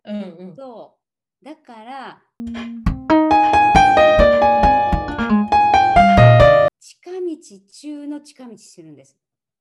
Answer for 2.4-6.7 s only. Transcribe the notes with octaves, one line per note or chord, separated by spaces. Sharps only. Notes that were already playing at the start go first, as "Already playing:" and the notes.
Already playing: A#3
C4
D#4
G#5
G#5
D4 G5
D#5
A#3 D5
G#5
C4 G#5
D#4
D4
A#3
G#3
G#5
G5
G3 F5
A#2 D#5
D3 D5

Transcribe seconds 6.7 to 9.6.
近道中の近道するんです。